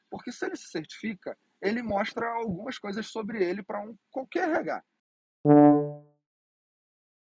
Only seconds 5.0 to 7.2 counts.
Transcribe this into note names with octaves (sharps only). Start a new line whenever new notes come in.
D3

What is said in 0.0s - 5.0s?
Porque se ele se certifica, ele mostra algumas coisas sobre ele para um qualquer RH.